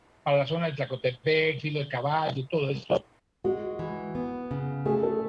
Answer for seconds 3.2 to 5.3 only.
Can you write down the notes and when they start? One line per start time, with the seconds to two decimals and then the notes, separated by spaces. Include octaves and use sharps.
3.44 G#3 F#4
3.79 E3
4.15 B3
4.51 C#3
4.86 A3 G#4
5.03 A4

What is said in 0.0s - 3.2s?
para la zona de Tlacotepec, Filo de Caballo y todo esto,